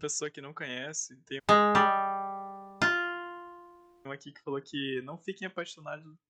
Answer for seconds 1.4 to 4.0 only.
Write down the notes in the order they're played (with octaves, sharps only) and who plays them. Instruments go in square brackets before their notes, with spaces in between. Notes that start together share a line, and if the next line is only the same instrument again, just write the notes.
[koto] G#3
G3
F4